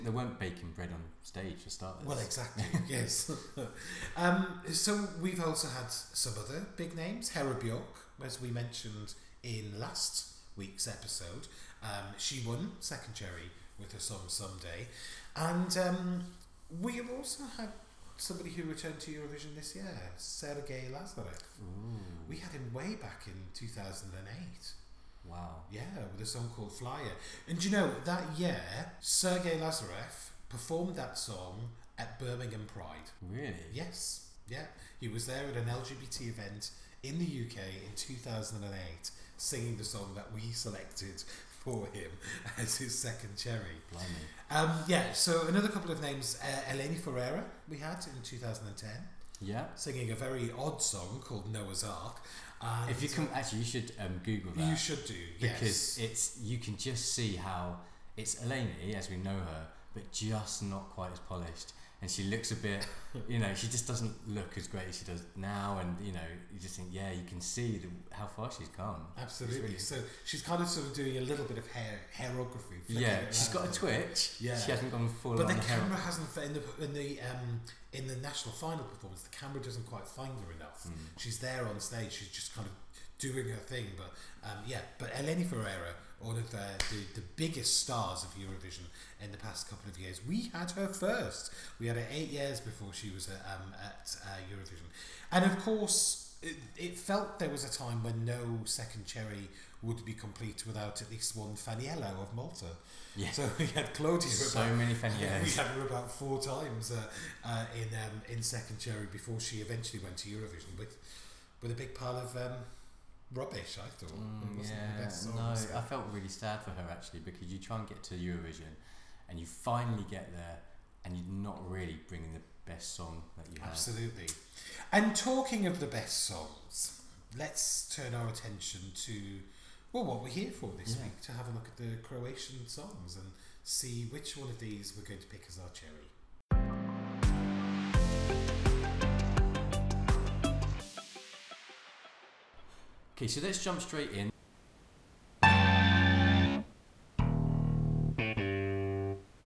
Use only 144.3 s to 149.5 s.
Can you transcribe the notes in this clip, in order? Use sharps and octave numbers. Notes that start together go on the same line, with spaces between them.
C#2 F#2 G5 A5 A6
D#1
A2
G2